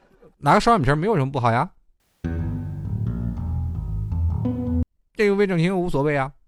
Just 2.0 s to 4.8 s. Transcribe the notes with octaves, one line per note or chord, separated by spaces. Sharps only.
E2
G1
D1
A#1
E1
G#1
E2
D1
B3
E2